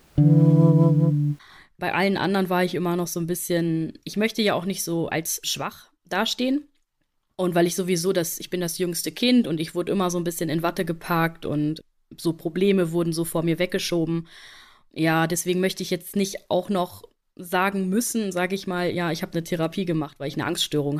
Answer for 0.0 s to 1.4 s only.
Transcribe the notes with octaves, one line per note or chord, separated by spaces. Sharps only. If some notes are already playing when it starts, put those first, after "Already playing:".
D3 E3